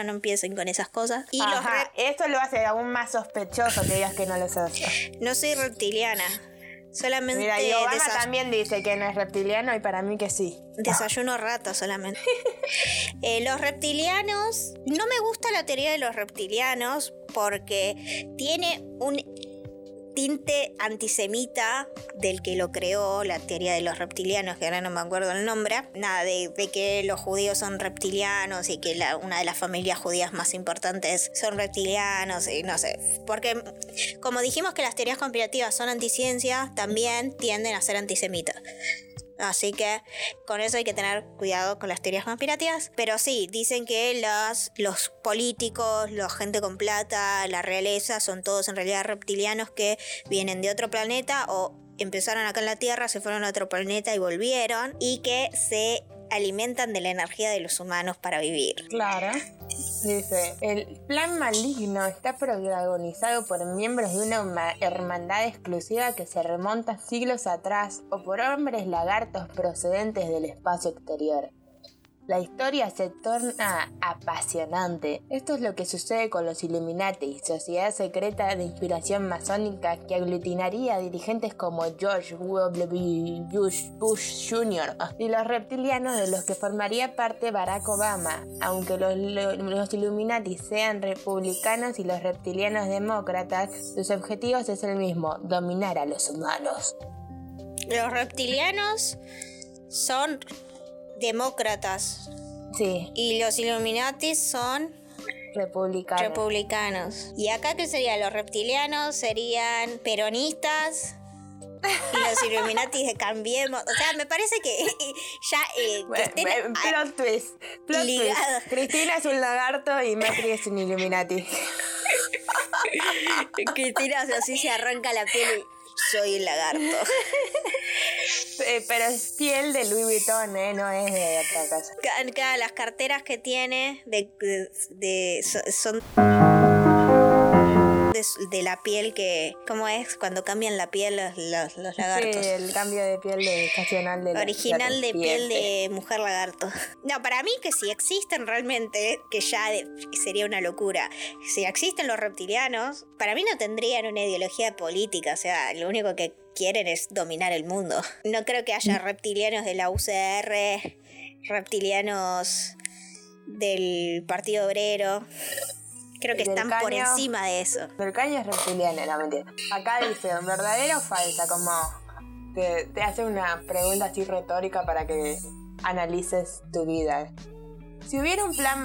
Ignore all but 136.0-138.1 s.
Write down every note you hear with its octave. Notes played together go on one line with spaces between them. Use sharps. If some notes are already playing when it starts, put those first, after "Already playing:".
G#2
D#3
G#2
D#4
C4
C4
F2
F2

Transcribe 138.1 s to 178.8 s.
de, de la piel que. ¿Cómo es? Cuando cambian la piel los, los, los lagartos. Sí, el cambio de piel de estacional de la- Original de piel de mujer lagarto. No, para mí que si existen realmente, que ya sería una locura, si existen los reptilianos, para mí no tendrían una ideología política, o sea, lo único que quieren es dominar el mundo. No creo que Mm. haya reptilianos de la UCR, reptilianos del Partido Obrero. Creo que Del están por encima de eso. Pero el caño es reptiliano, no mentira. Acá dice, ¿verdadero o falsa? Como te, te hace una pregunta así retórica para que analices tu vida. Si hubiera un plan